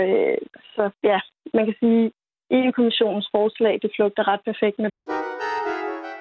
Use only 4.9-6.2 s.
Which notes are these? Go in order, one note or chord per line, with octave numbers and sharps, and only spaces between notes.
D#4 F#4 G4 A#4 B4
F#5
G#4 A4 F#5 A#5 E6 G6
E4 F#4 G#4 E5 F5
C#5
E5 F#5 G5